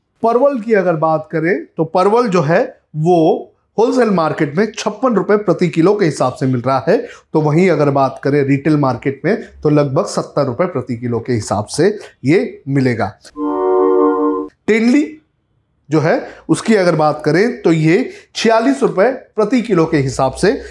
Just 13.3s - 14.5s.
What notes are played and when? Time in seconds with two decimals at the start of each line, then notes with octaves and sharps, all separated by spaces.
13.37 D4 F#4 A#4 C6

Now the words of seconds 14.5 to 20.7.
टेनली जो है, उसकी अगर बात करें तो ये छियालीस रुपए प्रति किलो के हिसाब से